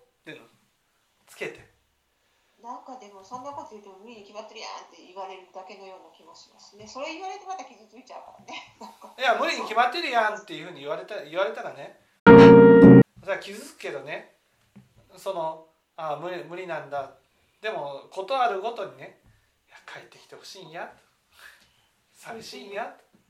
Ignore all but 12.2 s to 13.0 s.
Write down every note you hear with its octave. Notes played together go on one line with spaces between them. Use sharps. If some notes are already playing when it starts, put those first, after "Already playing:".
C3 F#3 A3 C#4 A#4
C3 F#3 A3 C#4